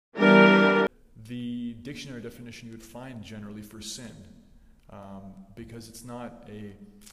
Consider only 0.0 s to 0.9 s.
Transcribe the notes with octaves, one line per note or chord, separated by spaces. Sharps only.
E3 G3 B3 D4 A#4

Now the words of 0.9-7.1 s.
the dictionary definition you would find generally for sin, um, because it's not a